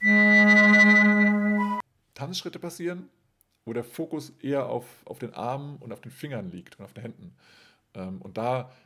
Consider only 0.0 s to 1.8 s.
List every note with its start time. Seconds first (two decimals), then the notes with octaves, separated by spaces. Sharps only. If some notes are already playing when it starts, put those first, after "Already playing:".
0.01 G#3 B6
1.58 B5